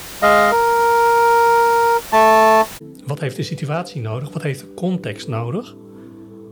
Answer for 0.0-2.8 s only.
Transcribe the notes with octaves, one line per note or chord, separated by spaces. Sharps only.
G#3 D#5 F5
A#4
A3 A5